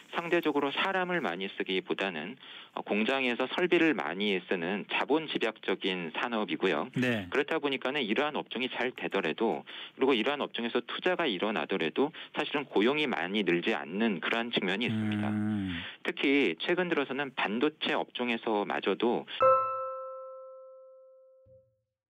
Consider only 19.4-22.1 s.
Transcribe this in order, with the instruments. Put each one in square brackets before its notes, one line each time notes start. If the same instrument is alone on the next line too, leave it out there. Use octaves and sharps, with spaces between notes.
[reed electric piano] C5 E6